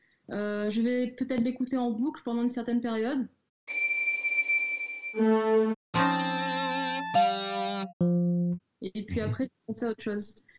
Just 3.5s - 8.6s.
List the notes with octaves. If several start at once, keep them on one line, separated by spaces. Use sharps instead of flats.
D7
A3
F3 C4 C#4 D#4 A5
G3 F5
F3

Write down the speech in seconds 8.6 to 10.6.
Et puis après, je passer à autre chose.